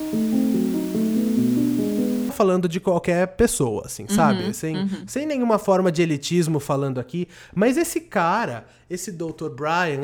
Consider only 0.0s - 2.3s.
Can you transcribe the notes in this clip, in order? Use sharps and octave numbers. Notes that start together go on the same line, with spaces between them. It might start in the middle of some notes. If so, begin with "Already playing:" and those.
Already playing: D#4
A3
C4
F#3
D#4
A3
B3
B2
D4
G#3
B3